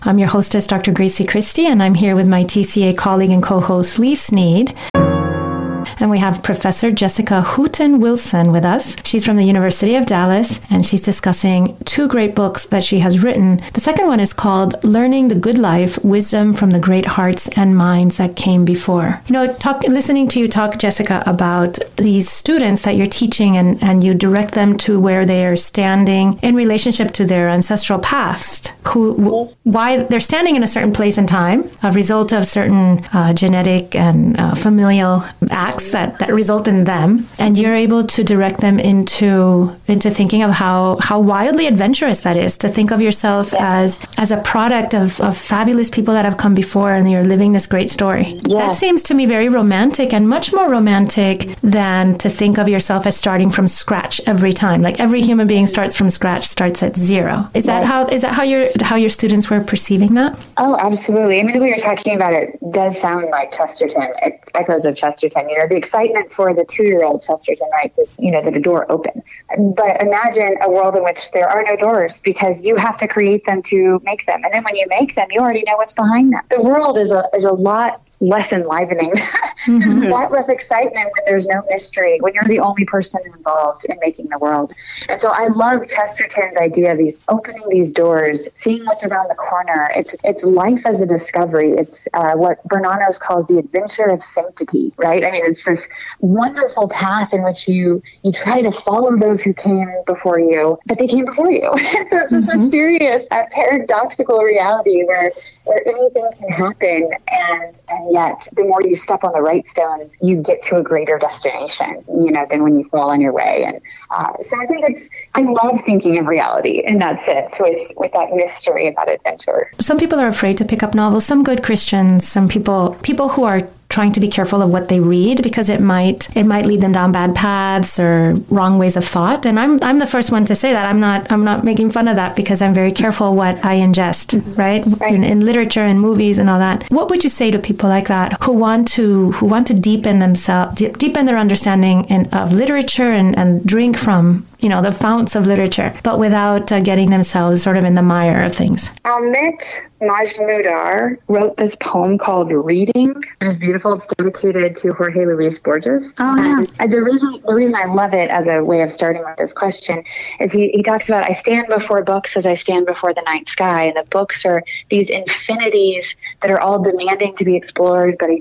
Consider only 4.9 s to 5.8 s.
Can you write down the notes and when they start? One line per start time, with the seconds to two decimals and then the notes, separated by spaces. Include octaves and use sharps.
4.94 F2 D#3 C#5